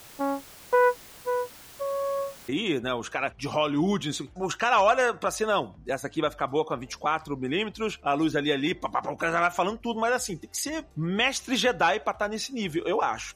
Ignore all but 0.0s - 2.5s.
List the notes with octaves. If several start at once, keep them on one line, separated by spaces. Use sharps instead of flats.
C#4
B4
B4
C#5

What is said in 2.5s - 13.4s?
aí, né, os caras de Hollywood, os caras olham para si não, essa aqui vai ficar boa com a 24 milímetros, a luz ali ali, pá, pá, pá, o cara já vai falando tudo, mas assim, tem que ser mestre Jedi para estar tá nesse nível, eu acho.